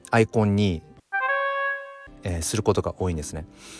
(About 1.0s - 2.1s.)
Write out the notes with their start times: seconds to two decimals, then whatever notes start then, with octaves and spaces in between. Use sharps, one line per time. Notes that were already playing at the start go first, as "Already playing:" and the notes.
1.13 G5
1.21 C5
1.28 C#5